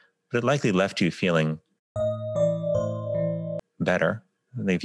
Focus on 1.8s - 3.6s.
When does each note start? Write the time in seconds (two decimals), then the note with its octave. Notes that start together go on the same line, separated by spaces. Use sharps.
1.96 A2 D#5
2.35 E3 D5
2.75 A2 C5
3.14 E3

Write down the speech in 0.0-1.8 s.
but it likely left you feeling